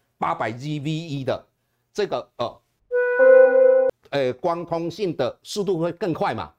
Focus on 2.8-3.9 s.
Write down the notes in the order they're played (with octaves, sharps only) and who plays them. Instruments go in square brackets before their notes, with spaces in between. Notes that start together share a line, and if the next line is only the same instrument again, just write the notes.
[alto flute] B4
[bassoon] C4
C4